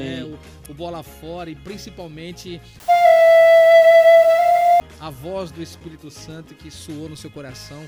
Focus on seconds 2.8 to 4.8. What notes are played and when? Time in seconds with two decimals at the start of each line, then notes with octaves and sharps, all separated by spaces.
2.88 F5
3.05 E5
4.28 E5
4.38 F5